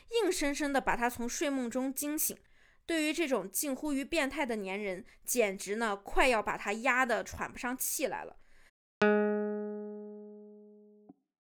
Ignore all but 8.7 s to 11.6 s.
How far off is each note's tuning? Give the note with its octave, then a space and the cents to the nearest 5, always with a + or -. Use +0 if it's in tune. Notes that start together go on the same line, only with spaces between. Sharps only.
G#3 +10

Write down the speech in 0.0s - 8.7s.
硬生生的把他从睡梦中惊醒。对于这种近乎于变态的粘人，简直呢快要把他压得喘不上气来了。